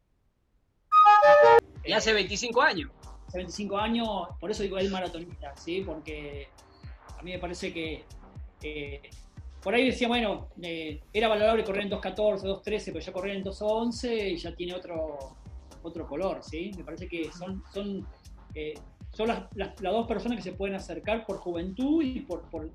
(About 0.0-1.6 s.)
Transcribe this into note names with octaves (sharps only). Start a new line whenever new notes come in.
D#6
G#5
D5
A#4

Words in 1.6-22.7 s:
Y eh, hace 25 años. hace 25 años, por eso digo el maratonista, ¿sí? Porque a mí me parece que eh, por ahí decía, bueno, eh, era valorable correr en 2.14, 2.13, pero ya correr en 2.11 y ya tiene otro, otro color, ¿sí? Me parece que son, son, eh, son las, las- las dos personas que se pueden acercar por juventud y por, por,